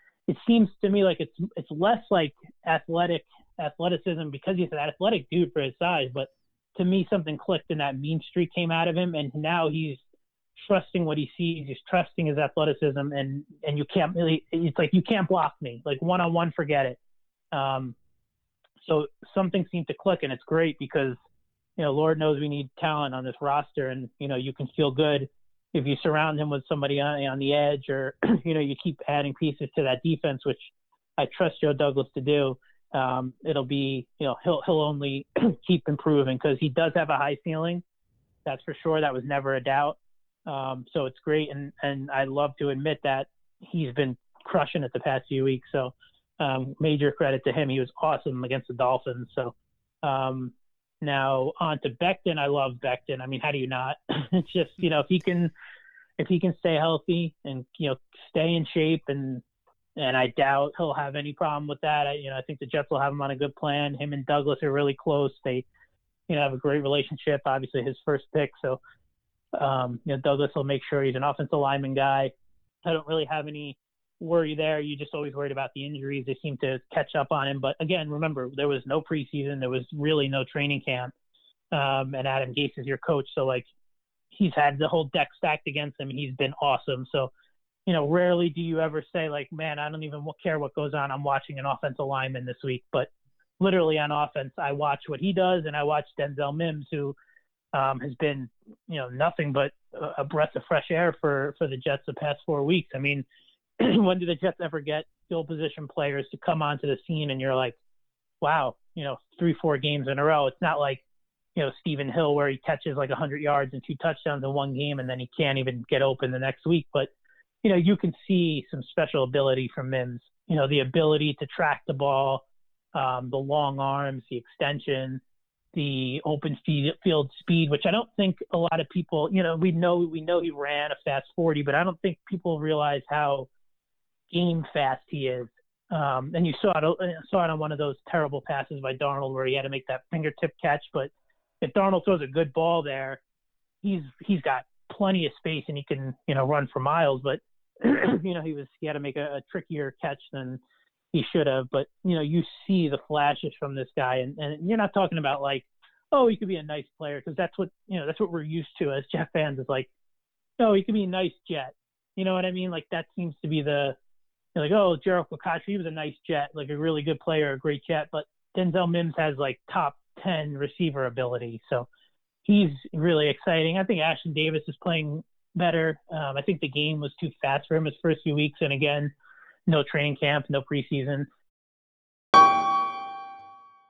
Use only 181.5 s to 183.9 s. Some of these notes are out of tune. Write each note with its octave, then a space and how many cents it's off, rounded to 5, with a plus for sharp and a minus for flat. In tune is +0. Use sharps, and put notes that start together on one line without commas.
G5 +0 C#6 +30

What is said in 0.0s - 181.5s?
it seems to me like it's it's less like athletic athleticism because he's an athletic dude for his size, but to me something clicked and that mean streak came out of him and now he's trusting what he sees, he's trusting his athleticism and and you can't really it's like you can't block me. Like one on one forget it. Um so something seemed to click and it's great because you know, Lord knows we need talent on this roster, and you know, you can feel good if you surround him with somebody on, on the edge, or you know, you keep adding pieces to that defense, which I trust Joe Douglas to do. Um, it'll be, you know, he'll he'll only keep improving because he does have a high ceiling. That's for sure. That was never a doubt. Um, so it's great, and and I love to admit that he's been crushing it the past few weeks. So um, major credit to him. He was awesome against the Dolphins. So um, now on to Becton. I love Becton. I mean, how do you not? it's just you know if he can if he can stay healthy and you know stay in shape and and I doubt he'll have any problem with that. I, you know, I think the Jets will have him on a good plan. Him and Douglas are really close. They, you know, have a great relationship. Obviously, his first pick, so um, you know, Douglas will make sure he's an offensive lineman guy. I don't really have any worry there. You just always worried about the injuries. They seem to catch up on him. But again, remember, there was no preseason. There was really no training camp. Um, and Adam Gase is your coach. So, like, he's had the whole deck stacked against him. He's been awesome. So, you know, rarely do you ever say, like, man, I don't even care what goes on. I'm watching an offensive lineman this week. But literally on offense, I watch what he does, and I watch Denzel Mims, who um, has been, you know, nothing but a breath of fresh air for for the Jets the past four weeks. I mean, when do the Jets ever get skill position players to come onto the scene and you're like, wow, you know, three, four games in a row. It's not like, you know, Stephen Hill where he catches like 100 yards and two touchdowns in one game and then he can't even get open the next week. But, you know, you can see some special ability from Mims, you know, the ability to track the ball, um, the long arms, the extension, the open field speed, which I don't think a lot of people, you know, we know we know he ran a fast 40, but I don't think people realize how game fast he is. Um, and you saw it uh, saw it on one of those terrible passes by Darnold where he had to make that fingertip catch. But if Darnold throws a good ball there, he's he's got plenty of space and he can you know run for miles. But you know he was he had to make a, a trickier catch than he should have. But you know you see the flashes from this guy, and, and you're not talking about like oh he could be a nice player because that's what you know that's what we're used to as Jet fans is like oh he could be a nice Jet. You know what I mean? Like that seems to be the like, oh, Gerald McCautry, he was a nice jet, like a really good player, a great jet. But Denzel Mims has like top 10 receiver ability. So he's really exciting. I think Ashtyn Davis is playing better. Um, I think the game was too fast for him his first few weeks. And again, no training camp, no preseason.